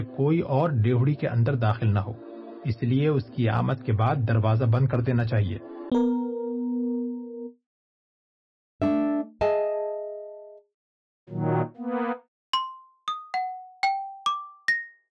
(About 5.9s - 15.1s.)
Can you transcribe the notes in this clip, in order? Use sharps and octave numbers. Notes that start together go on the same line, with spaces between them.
B3 A#4
A3 D4 E5
G#4 D#5 E5 G#5 A5
A#2 D#3 F#3
A#3 B3
C6
D#6
F#5
G5
D6
A#6